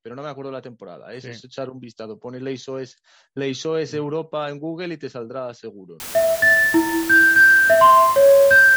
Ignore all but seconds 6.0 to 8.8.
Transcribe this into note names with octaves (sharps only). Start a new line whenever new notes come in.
E5
A6
E4
G6
G6
E5
C6
C#5
G6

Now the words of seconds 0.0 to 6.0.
pero no me acuerdo la temporada. Sí. es echar un vistazo. Pone Leisoes, Leisoes Europa en Google y te saldrá seguro.